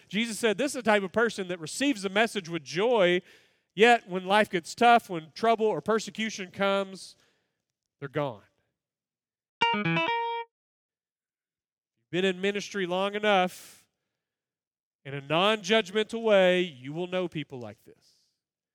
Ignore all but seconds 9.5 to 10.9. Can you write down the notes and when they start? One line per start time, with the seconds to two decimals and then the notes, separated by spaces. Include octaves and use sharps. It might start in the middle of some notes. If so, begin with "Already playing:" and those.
9.62 A#4
9.74 G#3
9.85 E3
9.96 E4
10.08 A#4